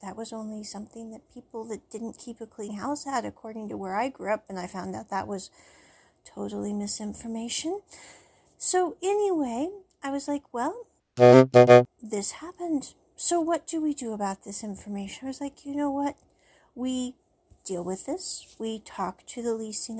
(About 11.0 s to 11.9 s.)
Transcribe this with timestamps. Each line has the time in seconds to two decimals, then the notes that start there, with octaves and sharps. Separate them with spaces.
11.20 B2
11.33 C3
11.55 B2
11.69 B2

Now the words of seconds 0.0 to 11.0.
that was only something that people that didn't keep a clean house had, according to where I grew up, and I found out that was totally misinformation. So, anyway, I was like, well,